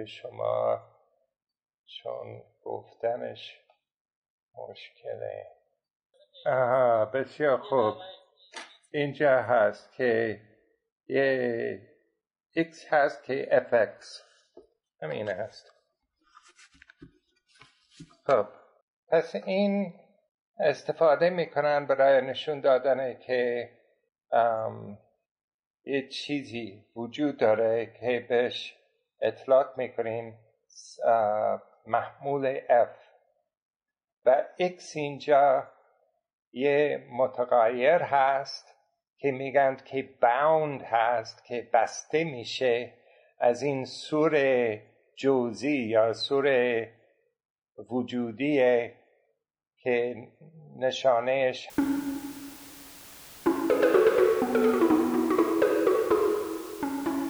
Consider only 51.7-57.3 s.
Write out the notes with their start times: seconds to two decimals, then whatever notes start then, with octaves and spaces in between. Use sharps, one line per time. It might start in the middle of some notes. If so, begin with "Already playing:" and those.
51.78 C#4
53.46 C#4 E4
53.70 G#4 B4
53.82 G#4 B4
53.94 F#4 A4
54.07 G#4 B4
54.18 F#4 A4
54.42 B3
54.55 A4
54.64 G#4
54.74 F#4
54.81 E4
54.90 B3 D#4
55.14 D#4 F#4
55.30 F#4
55.38 E4 G#4
55.62 G#4 B4
55.87 F#4 A4
56.10 E4 G#4
56.83 C#4
57.06 C#4 E4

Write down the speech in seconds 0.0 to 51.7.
شما چون گفتنش مشکله. آها بسیار خوب. اینجا هست که یه x هست که fx همین هست. خب. پس این استفاده می‌کنن برای نشون دادن که یه چیزی وجود داره که بهش اطلاق می‌کنیم محمول F. و X اینجا یه متغیر هست که میگن که باوند هست که بسته میشه از این سور جوزی یا سور وجودیه که نشانهش